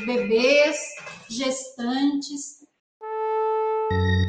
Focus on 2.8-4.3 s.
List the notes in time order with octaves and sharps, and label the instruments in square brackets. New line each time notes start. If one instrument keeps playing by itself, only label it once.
[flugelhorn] A4
[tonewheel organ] F#2 A#6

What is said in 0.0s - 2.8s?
bebês, gestantes,